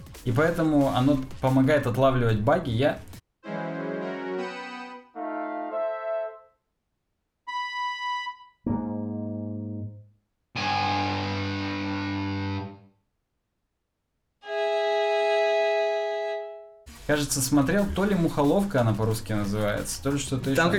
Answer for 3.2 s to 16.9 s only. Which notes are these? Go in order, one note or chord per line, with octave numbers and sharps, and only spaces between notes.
E3 F#3 G#3 C#4 E4 C5
F#3 C#4 F#4 A#4
B3 G5 B5 D#6 C#7 E7
A3 D#4 F4 F5
A4 C5 E5
B5
G#2 A#3
G2 G#5
G#4 E5